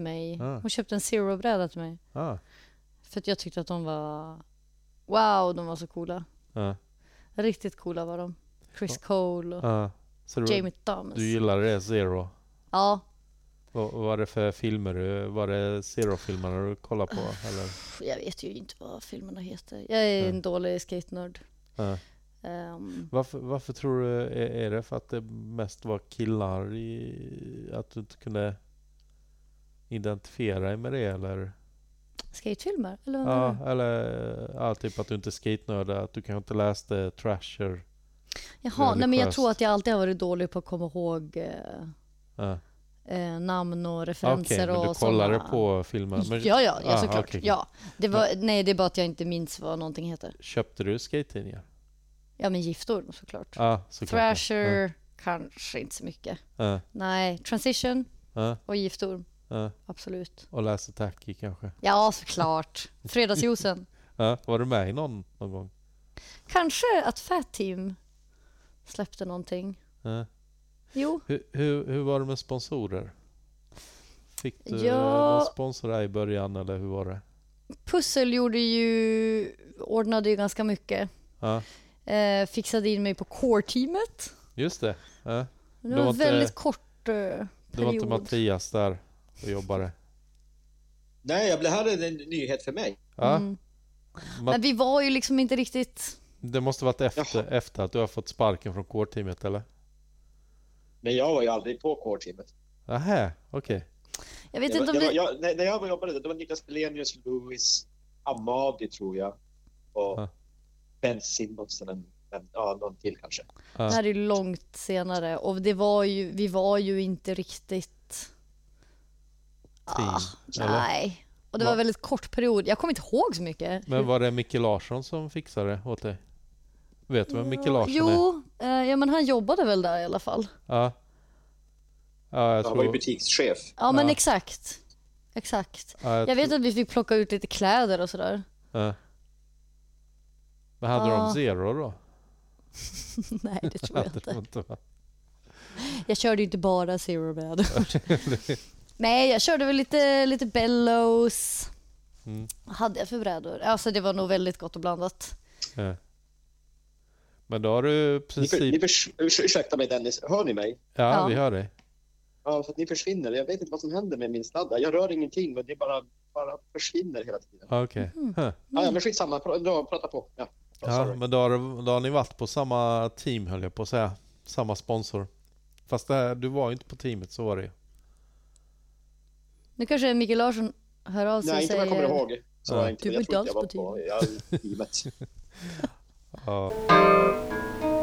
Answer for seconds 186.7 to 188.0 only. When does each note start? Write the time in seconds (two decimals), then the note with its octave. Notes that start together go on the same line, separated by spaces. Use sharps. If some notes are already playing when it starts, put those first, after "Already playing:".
Already playing: A3 E4
186.89 F3 G3 D#4
187.20 B3
187.50 A2
187.81 D#4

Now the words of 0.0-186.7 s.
mig. Ah. Hon köpte en Zero-bräda till mig. Ah, För att jag tyckte att de var... Wow, de var så coola. ja, Riktigt coola var de. Chris Cole och ja. Jamie Thomas. du gillade det, Zero? Ja, Vad var det för filmer? du- Var det Zero-filmerna du kollade på? Eller? jag vet ju inte vad filmerna heter. Jag är en dålig skate-nörd. Ja. Ehm, Varför, varför tror du, är, är det för att det mest var killar i, att du inte kunde identifiera dig med det eller? skatefilmer? Eller vad Ja, eller ja, typ att du inte skate att du kanske inte läste Trasher. Jaha, nej men jag tror att jag alltid har varit dålig på att komma ihåg eh, Ja. eh, namn och referenser men du och kollade såna- på filmen? Men, Ja, ja, ja Ah, såklart. okej. Ja. Det var, nej, det är bara att jag inte minns vad någonting heter. Köpte du skate-tidningar? Ja, men Giftorm såklart. Ja, såklart. Thrasher, kanske inte så mycket. Ja, Nej, Transition ja, och Giftorm, ja. absolut. Och läste Tacky kanske? Ja, såklart. Fredagsjuicen. Ja, var du med i någon, någon gång? Kanske att Fat Team släppte någonting. Ja. Jo, Hur, hur, hur var det med sponsorer? Fick du Ja. någon sponsor i början eller hur var det? Pussel gjorde ju, ordnade ju ganska mycket. Ja, Eh, fixade in mig på core-teamet. just det. Ja. Det Det var var en inte- väldigt kort eh, Det var inte period. Mattias där och jobbade? Nej, jag blev här är en nyhet för mig. Ja, Mm. Men vi var ju liksom inte riktigt... det måste varit efter, Jaha. efter att du har fått sparken från core-teamet eller? Men jag var ju aldrig på core-teamet. Nähä, okej. Jag vet inte om det var- jag- när- jag jobbade där, det var Niklas Belenius, Louis Amadi tror jag. Och Ja. Ben Simmons, en, en, ja, någon till kanske. Det här är ju långt senare och det var ju, vi var ju inte riktigt... Team, eller? Nej. Och det var Va? en väldigt kort period. Jag kommer inte ihåg så mycket. Men var det Micke Larsson som fixade det åt dig? Vet du vem Micke Larsson är? Jo, eh, ja men han jobbade väl där i alla fall. Ja. Ja, jag Han var ju tror... butikschef. Ja men Ja. exakt. Exakt. Ja, jag Jag vet tror- att vi fick plocka ut lite kläder och sådär. Ja. Men hade Ja. de Zero då? Nej det tror jag inte. inte? Jag körde ju inte bara zero brädor. Nej jag körde väl lite, lite bellows. Mm. Vad hade jag för brädor? Alltså det var nog väldigt gott och blandat. Ja. Men då har du Ni, för, ni princip... förs, urs, ursäkta mig Dennis, hör ni mig? Ja, Ja. vi hör dig. Ja, för att ni försvinner. Jag vet inte vad som händer med min sladdar. Jag rör ingenting och det bara, bara försvinner hela tiden. Ja, Okej. Mm. Huh. Ja, ja, men skitsamma. Då, prata på. Ja, ja, men då har, då har ni varit på samma team höll jag på att säga. Samma sponsor. Fast det här, du var ju inte på teamet, så var det ju. Nu kanske Mikael Larsson hör av sig Nej, inte vad säger... jag kommer ihåg. Så Ja. jag inte, Du var jag inte jag alls var på på ja, teamet. Ja.